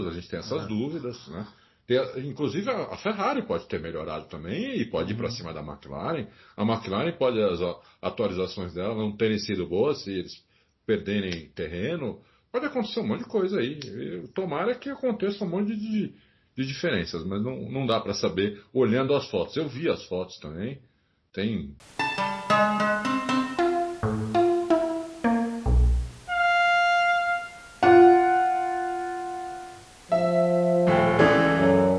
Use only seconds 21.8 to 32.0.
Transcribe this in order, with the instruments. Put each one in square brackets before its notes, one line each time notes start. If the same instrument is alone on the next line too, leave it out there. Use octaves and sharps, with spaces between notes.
[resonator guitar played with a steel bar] A5
G3
G#3
G#3
C4
C4
[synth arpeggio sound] F4
A2
F4
E4
A#3
B1
[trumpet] F5
[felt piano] F4 F#5
[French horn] F3 [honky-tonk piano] E5
[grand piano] D#1 A2 G5
[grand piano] C#2 C#3 E3 [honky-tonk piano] E4 A4 D5
[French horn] F#2